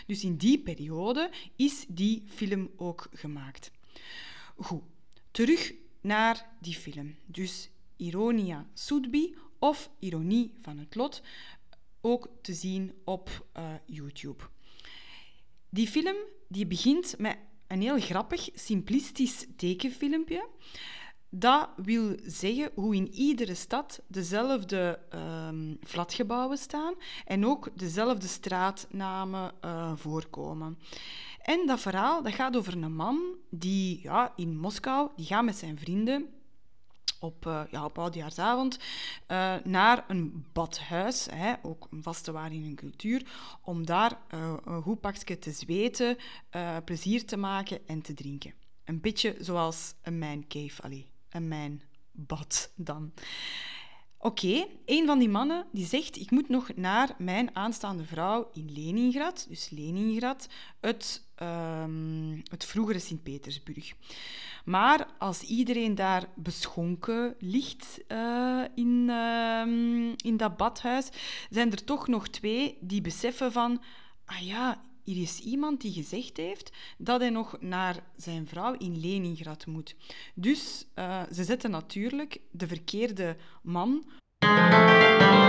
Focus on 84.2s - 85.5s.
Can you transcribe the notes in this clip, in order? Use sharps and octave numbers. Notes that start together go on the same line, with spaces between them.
G#3
F3
A3
G4
F5
G3
C5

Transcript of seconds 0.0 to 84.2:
Dus in die periode is die film ook gemaakt. Goed, terug naar die film. Dus Ironia Sudbi of Ironie van het lot. ook te zien op uh, YouTube. Die film die begint met een heel grappig, simplistisch tekenfilmpje. Dat wil zeggen hoe in iedere stad dezelfde um, flatgebouwen staan en ook dezelfde straatnamen uh, voorkomen. En dat verhaal dat gaat over een man die ja, in Moskou, die gaat met zijn vrienden op, uh, ja, op oudjaarsavond uh, naar een badhuis, hè, ook een vaste waarde in hun cultuur, om daar uh, een goed pakje te zweten, plezier te maken en te drinken. Een beetje zoals een mijn cave, allee, een mijn bad dan. Oké, okay, een van die mannen die zegt: Ik moet nog naar mijn aanstaande vrouw in Leningrad, dus Leningrad, het, um, het vroegere Sint-Petersburg. Maar als iedereen daar beschonken ligt uh, in, uh, in dat badhuis, zijn er toch nog twee die beseffen van: Ah ja, hier is iemand die gezegd heeft dat hij nog naar zijn vrouw in Leningrad moet. Dus uh, ze zetten natuurlijk de verkeerde man